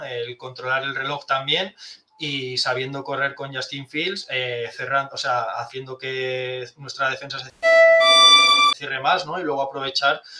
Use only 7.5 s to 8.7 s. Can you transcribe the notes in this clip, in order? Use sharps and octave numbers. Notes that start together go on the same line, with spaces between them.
E5
D6